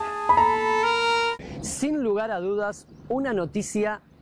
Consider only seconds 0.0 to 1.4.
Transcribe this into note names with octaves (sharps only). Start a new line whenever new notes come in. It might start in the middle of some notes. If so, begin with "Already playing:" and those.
Already playing: G#4 A5
B5
A4 A#5
A#4